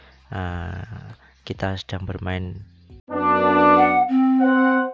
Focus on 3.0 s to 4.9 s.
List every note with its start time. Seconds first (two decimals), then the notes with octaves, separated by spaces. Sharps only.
3.10 F#2 B3 D4
3.77 F#5
4.08 C4
4.40 C5 F#5